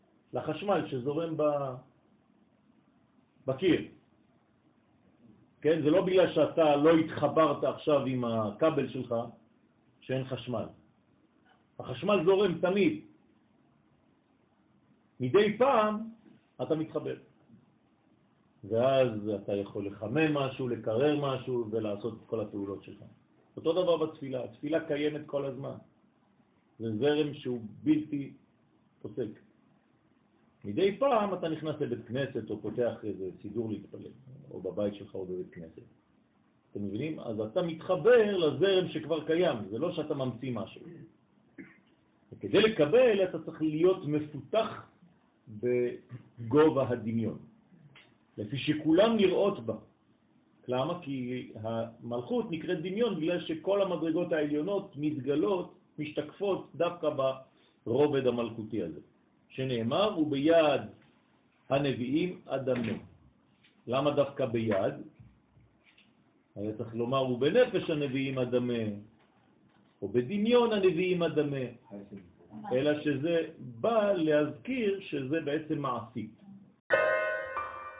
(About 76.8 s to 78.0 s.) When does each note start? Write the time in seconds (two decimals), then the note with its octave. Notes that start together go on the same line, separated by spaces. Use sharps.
76.90 C5 D#5 D#6 F#6 A6 A#6
77.57 D6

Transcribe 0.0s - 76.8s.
לחשמל שזורם ב... בקיר. כן? זה לא בגלל שאתה לא התחברת עכשיו עם הכבל שלך שאין חשמל. החשמל זורם תמיד. מדי פעם אתה מתחבר. ואז אתה יכול לחמם משהו, לקרר משהו ולעשות את כל הפעולות שלך. אותו דבר בתפילה, התפילה קיימת כל הזמן. זה זרם שהוא בלתי פוסק. מדי פעם אתה נכנס לבית כנסת או פותח איזה סידור להתפלל, או בבית שלך או בבית כנסת. אתם מבינים? אז אתה מתחבר לזרם שכבר קיים, זה לא שאתה ממציא משהו. וכדי לקבל אתה צריך להיות מפותח בגובה הדמיון, לפי שכולם נראות בה. למה? כי המלכות נקראת דמיון בגלל שכל המדרגות העליונות מתגלות, משתקפות דווקא ברובד המלכותי הזה, שנאמר, הוא ביד הנביאים אדמה. למה דווקא ביד? היה צריך לומר, הוא בנפש הנביאים אדמה, או בדמיון הנביאים אדמה. אלא שזה בא להזכיר שזה בעצם מעשי.